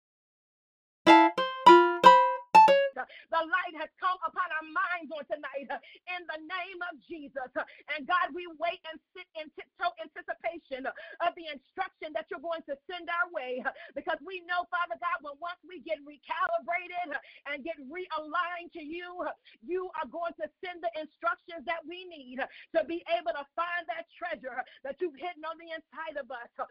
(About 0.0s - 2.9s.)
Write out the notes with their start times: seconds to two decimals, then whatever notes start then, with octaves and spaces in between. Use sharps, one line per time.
1.07 E4 F5 A5
1.38 C5
1.66 F4 B5
2.04 C5 B5
2.55 A5
2.68 C#5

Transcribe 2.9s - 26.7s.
The light has come upon our minds on tonight in the name of Jesus. And God, we wait and sit in tiptoe anticipation of the instruction that you're going to send our way because we know, Father God, when once we get recalibrated and get realigned to you, you are going to send the instructions that we need to be able to find that treasure that you've hidden on the inside of us.